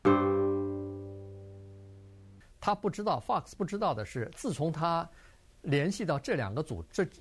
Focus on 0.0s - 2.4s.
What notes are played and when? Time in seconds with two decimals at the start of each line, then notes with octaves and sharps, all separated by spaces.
0.05 G2 G3 C5